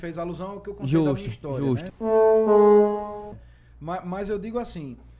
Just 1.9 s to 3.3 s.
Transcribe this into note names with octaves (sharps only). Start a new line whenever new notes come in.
A3
G#3